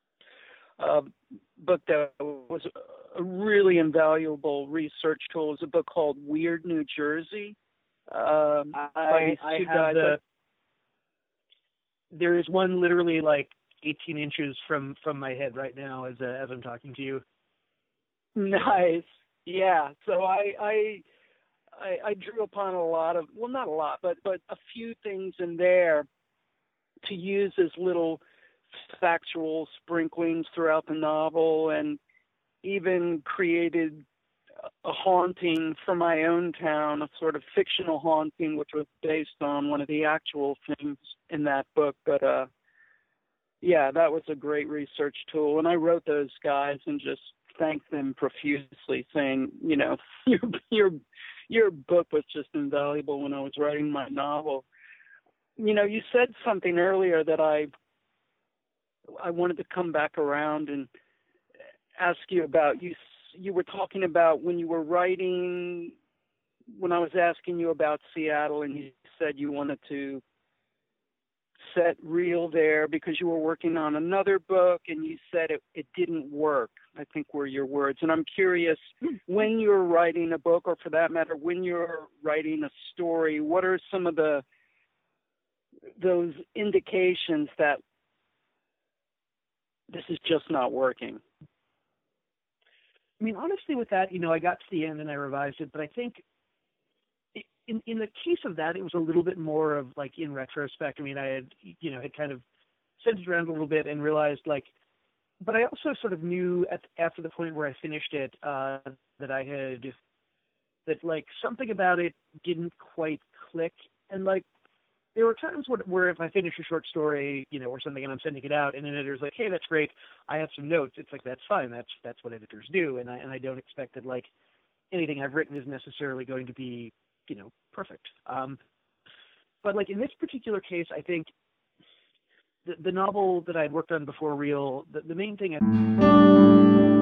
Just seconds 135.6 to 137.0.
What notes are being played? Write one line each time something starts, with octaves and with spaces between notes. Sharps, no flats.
A2
G3 D4
A2
G3 D4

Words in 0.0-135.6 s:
a book that was a really invaluable research tool. Was a book called Weird New Jersey. Um, I, I have the, there is one literally like 18 inches from from my head right now as uh, as I'm talking to you. Nice. Yeah. So I I I, I drew upon a lot of well, not a lot, but but a few things in there to use as little factual sprinklings throughout the novel, and even created a haunting for my own town, a sort of fictional haunting, which was based on one of the actual things in that book. But uh, yeah, that was a great research tool, and I wrote those guys and just thanked them profusely, saying, you know, your your your book was just invaluable when I was writing my novel. You know, you said something earlier that I I wanted to come back around and ask you about. You you were talking about when you were writing when I was asking you about Seattle, and you said you wanted to set Reel there because you were working on another book, and you said it it didn't work. I think were your words. And I'm curious when you're writing a book, or for that matter, when you're writing a story, what are some of the those indications that this is just not working? I mean, honestly, with that, you know, I got to the end and I revised it, but I think in in the case of that, it was a little bit more of like in retrospect. I mean, I had you know had kind of sent around a little bit and realized like, but I also sort of knew at after the point where I finished it uh, that I had that like something about it didn't quite click, and like there were times where, where if I finish a short story, you know, or something, and I'm sending it out, and an editor's like, "Hey, that's great. I have some notes." It's like that's fine. That's that's what editors do, and I and I don't expect that like anything I've written is necessarily going to be, you know, perfect. Um, but like in this particular case, I think the, the novel that I had worked on before Reel, the, the main thing I